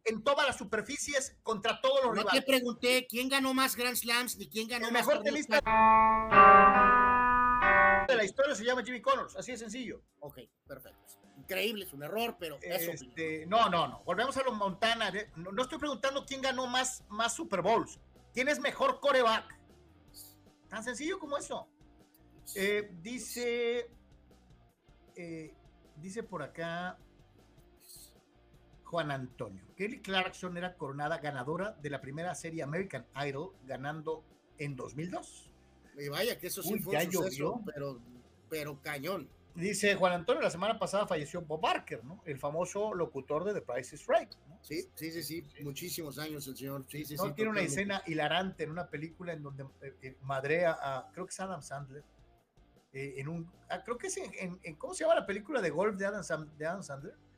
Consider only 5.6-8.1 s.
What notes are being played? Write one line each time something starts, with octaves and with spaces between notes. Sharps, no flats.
A3
G3 G#3 C4 F#4 G4
B3
G3 F#4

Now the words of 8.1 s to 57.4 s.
de la historia se llama Jimmy Connors, así de sencillo. Ok, perfecto. Increíble, es un error, pero este, No, no, no. Volvemos a los Montana. No, estoy preguntando quién ganó más, más Super Bowls. ¿Quién es mejor coreback? Tan sencillo como eso. Eh, dice. Eh, dice por acá. Juan Antonio. Kelly Clarkson era coronada ganadora de la primera serie American Idol, ganando en 2002. Y vaya, que eso sí fue un suceso, pero, pero cañón. Dice Juan Antonio, la semana pasada falleció Bob Barker, ¿no? El famoso locutor de The Price is Right. ¿no? Sí, sí, sí, sí, muchísimos años el señor. Sí, sí, no, sí, tiene una escena hilarante en una película en donde eh, eh, madrea a, creo que es Adam Sandler, eh, en un, ah, creo que es en, en- en- ¿cómo se llama la película de golf de Adam, Sam- de Adam Sandler?